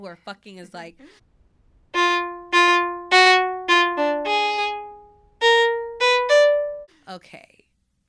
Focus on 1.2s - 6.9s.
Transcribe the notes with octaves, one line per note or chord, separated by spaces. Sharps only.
F4
F4
F#4
F4
D4
G#4
A#4
B4
D5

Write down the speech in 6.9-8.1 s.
okay,